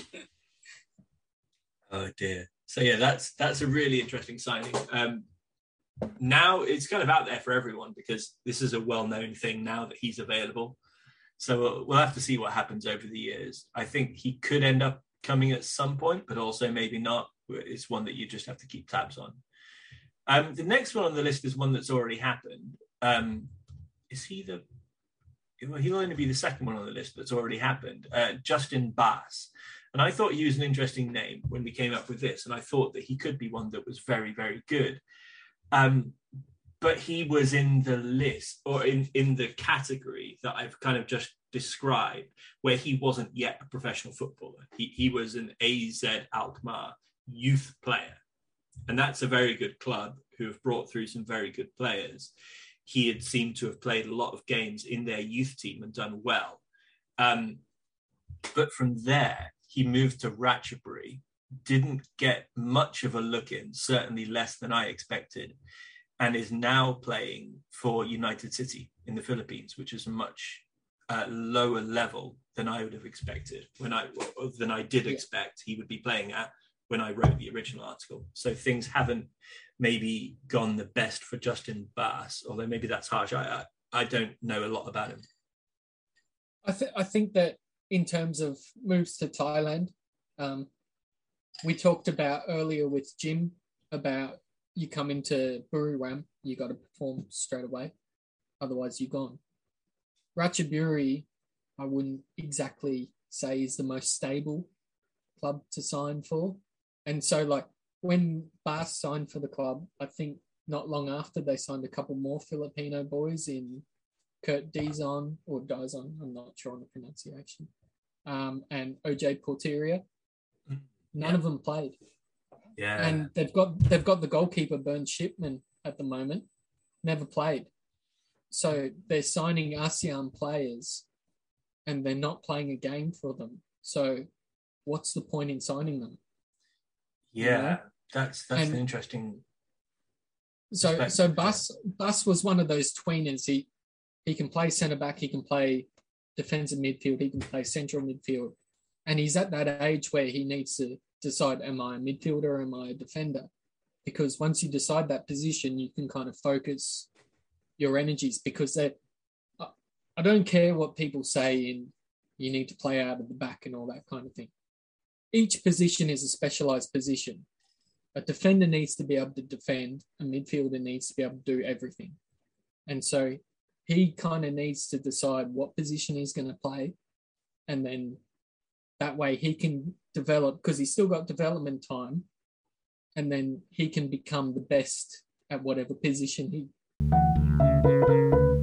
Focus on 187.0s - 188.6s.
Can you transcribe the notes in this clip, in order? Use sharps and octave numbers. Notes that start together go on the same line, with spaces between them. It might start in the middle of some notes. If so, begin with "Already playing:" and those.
Already playing: D2
E3 F#5
D2
C#3 E5
C#3 B4
B4
C#3 A#4
D2 B4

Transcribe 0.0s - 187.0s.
oh dear. So yeah, that's that's a really interesting signing. Um, now it's kind of out there for everyone because this is a well-known thing now that he's available. So we'll, we'll have to see what happens over the years. I think he could end up coming at some point, but also maybe not. It's one that you just have to keep tabs on. Um, the next one on the list is one that's already happened. Um, is he the? Well, he'll only be the second one on the list that's already happened. Uh, Justin Baas, and I thought he was an interesting name when we came up with this, and I thought that he could be one that was very, very good. Um, but he was in the list or in, in the category that I've kind of just described, where he wasn't yet a professional footballer. He, he was an AZ Alkmaar youth player. And that's a very good club who have brought through some very good players. He had seemed to have played a lot of games in their youth team and done well. Um, but from there, he moved to Ratchaburi, didn't get much of a look in, certainly less than I expected and is now playing for United City in the Philippines, which is a much uh, lower level than I would have expected when I than I did expect he would be playing at when I wrote the original article. So things haven't maybe gone the best for Justin Baas, although maybe that's harsh. I I, I don't know a lot about him. I think I think that in terms of moves to Thailand, um, we talked about earlier with Jim about you come into Buriram, you got to perform straight away. Otherwise, you're gone. Ratchaburi, I wouldn't exactly say is the most stable club to sign for. And so, like, when Baas signed for the club, I think not long after they signed a couple more Filipino boys in Kurt Dizon or Dizon, I'm not sure on the pronunciation, um, and OJ Porteria. Mm. None yeah. of them played. Yeah. And they've got they've got the goalkeeper Bernd Schipmann at the moment, never played. So they're signing ASEAN players and they're not playing a game for them. So what's the point in signing them? Yeah, you know? that's that's and an interesting so so Baas Baas was one of those tweeners. He he can play centre back, he can play defensive midfield, he can play central midfield. And he's at that age where he needs to decide am I a midfielder or am I a defender? Because once you decide that position, you can kind of focus your energies because they I don't care what people say in you need to play out of the back and all that kind of thing. Each position is a specialized position. A defender needs to be able to defend, a midfielder needs to be able to do everything. And so he kind of needs to decide what position he's going to play and then that way he can develop because he's still got development time and then he can become the best at whatever position he